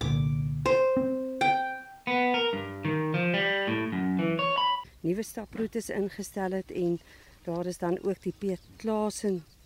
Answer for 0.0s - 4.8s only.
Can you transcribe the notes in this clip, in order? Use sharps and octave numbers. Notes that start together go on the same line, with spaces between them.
C2 A#2 D3 D6
C5
C4
G5
B3
A#4
G2
D#3
F3
G3
A2
F#2
E3
C#5
B5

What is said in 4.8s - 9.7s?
nuwe staproetes ingestel het en daar is dan ook die Piet Klasen